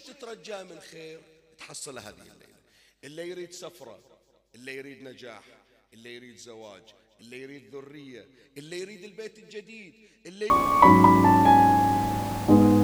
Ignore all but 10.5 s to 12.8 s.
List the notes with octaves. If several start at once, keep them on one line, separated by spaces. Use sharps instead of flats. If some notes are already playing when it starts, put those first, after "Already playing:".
Already playing: C#6 D6
G#2 F#3 C#4 B5
B5
A5
G#5
G#2 G#3 B3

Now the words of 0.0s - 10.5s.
تترجاه من خير تحصل هذه الليلة. اللي يريد سفرة اللي يريد نجاح اللي يريد زواج اللي يريد ذرية اللي يريد البيت الجديد اللي